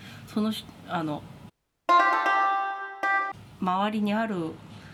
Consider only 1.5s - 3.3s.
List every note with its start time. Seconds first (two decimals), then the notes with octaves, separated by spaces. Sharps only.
1.89 F4
1.99 G4
2.13 A4
2.26 G4
3.03 G4